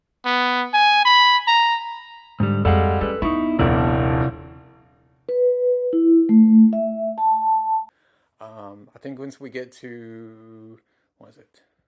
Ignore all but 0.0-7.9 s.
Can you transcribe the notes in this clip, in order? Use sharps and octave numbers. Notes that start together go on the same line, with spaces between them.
B3
G#5
B5
A#5
G#2 D3 G3
F2 G3 G#3 A4 F5 F#5
C#4 A4 B4
B3 D#4 E4 C#6
D#1 A#1 C3 E4 D5
B4
E4
A3
E5
A5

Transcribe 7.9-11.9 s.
Um, I think once we get to what is it,